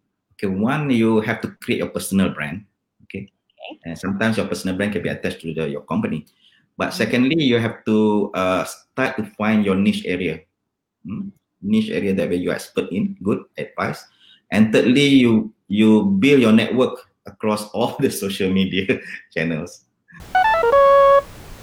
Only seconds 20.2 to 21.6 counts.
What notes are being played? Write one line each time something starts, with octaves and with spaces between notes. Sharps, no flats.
F#5
A5
E5
A#4
C#5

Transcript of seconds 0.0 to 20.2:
Okay, one you have to create your personal brand. Okay, Okay. and sometimes your personal brand can be attached to the, your company. But secondly, you have to uh, start to find your niche area, Hmm? niche area that where you are expert in. Good advice. And thirdly, you you build your network across all the social media channels.